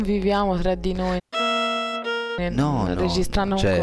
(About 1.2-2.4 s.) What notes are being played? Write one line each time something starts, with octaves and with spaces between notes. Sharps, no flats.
A#3 E5
A#4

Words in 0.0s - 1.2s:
viviamo tra di noi